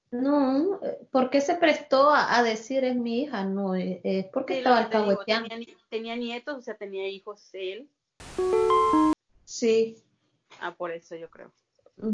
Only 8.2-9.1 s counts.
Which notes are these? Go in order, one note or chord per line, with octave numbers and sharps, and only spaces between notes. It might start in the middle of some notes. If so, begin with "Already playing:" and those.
F#4
A4
C6
D#4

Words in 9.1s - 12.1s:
Sí. Ah, por eso yo creo.